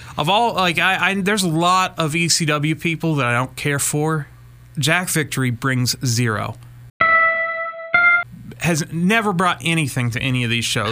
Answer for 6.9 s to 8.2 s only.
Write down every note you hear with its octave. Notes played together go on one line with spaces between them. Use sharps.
E5
F5